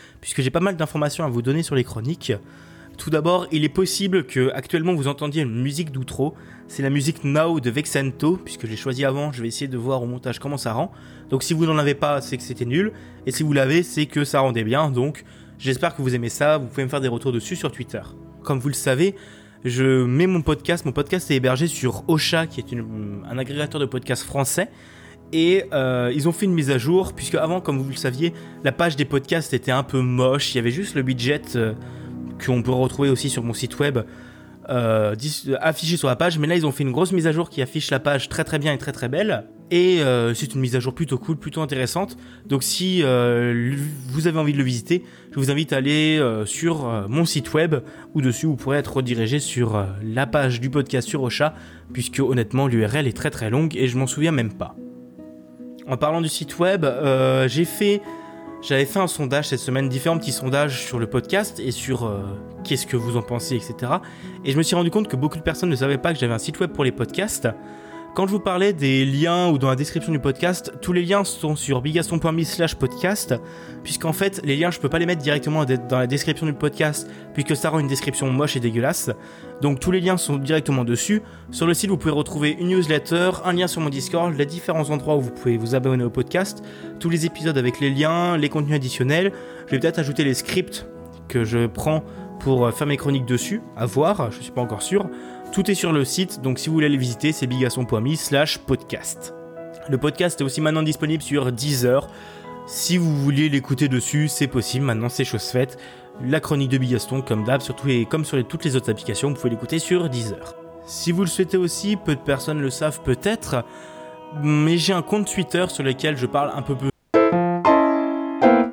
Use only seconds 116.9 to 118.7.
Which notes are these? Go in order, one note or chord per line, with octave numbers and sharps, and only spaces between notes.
E4 A4 C5
F3
C#4 E4 D#5 A5 C6
A#3 B3 E4 C5 F5 G5